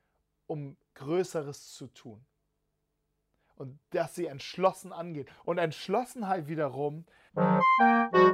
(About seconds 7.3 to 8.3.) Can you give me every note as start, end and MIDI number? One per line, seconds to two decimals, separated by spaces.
7.37 7.59 44
7.37 7.59 51
7.37 7.59 53
7.37 7.59 54
7.61 7.76 84
7.79 8.03 58
7.79 8.03 79
8.13 8.29 44
8.13 8.29 53
8.13 8.29 55
8.13 8.29 66